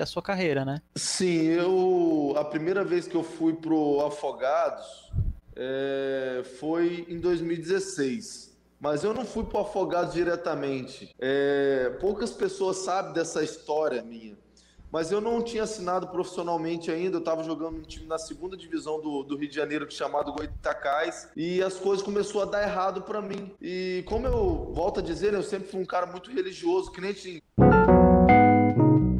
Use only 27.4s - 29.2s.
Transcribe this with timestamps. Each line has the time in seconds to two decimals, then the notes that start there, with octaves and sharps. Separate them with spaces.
27.58 C2 G#2 C#3 F3 B3
27.72 A#1 F#3 A4 A5 F6
27.88 B1 E2 F3 F#3 B3
28.29 G#2 B3 F#5 C7
28.76 A#2 C#3 D#4
29.02 B1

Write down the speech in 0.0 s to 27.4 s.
a sua carreira, né? Sim, eu a primeira vez que eu fui pro Afogados, é, foi em 2016. Mas eu não fui para o Afogados diretamente. É, poucas pessoas sabem dessa história minha. Mas eu não tinha assinado profissionalmente ainda. Eu estava jogando um time na segunda divisão do, do Rio de Janeiro, chamado Goitacás. E as coisas começaram a dar errado para mim. E como eu volto a dizer, eu sempre fui um cara muito religioso, crente em